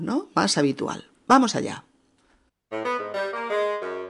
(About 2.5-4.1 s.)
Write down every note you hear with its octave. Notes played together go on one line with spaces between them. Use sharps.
A2
B3
G#2
G3
A#3
G#3
F#2